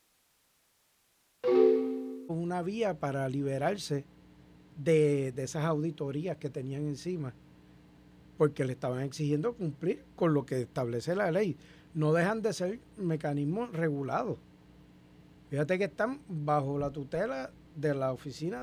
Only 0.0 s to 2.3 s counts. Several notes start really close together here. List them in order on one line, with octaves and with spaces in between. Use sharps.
B4 F#4 C4 A4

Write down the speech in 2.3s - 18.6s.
una vía para liberarse de, esas auditorías que tenían encima, porque le estaban exigiendo cumplir con lo que establece la ley. No dejan de ser mecanismos regulados. Fíjate que están bajo la tutela de la oficina